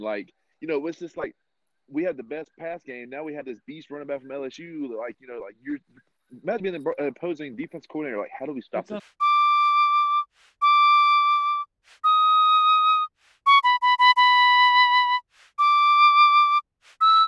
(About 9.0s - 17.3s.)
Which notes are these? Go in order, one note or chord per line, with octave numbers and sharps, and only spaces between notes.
D6
D6
D#6
C#6
B5
B5
B5
B5
D6
E6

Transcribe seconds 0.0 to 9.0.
Like, you know, it's just like we had the best pass game. Now we have this beast running back from LSU. Like, you know, like you're imagine being the opposing defense coordinator. Like, how do we stop It's this?